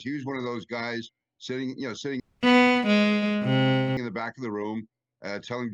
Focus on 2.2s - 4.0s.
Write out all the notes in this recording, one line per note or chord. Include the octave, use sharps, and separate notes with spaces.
B3
G#3
C3